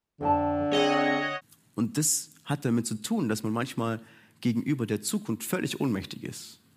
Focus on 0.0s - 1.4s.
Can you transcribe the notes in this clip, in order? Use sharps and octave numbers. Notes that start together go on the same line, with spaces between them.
F2 D3 G5 A5
C4 G#4 C#5 D#5 F#5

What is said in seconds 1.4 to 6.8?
Und das hat damit zu tun, dass man manchmal gegenüber der Zukunft völlig ohnmächtig ist.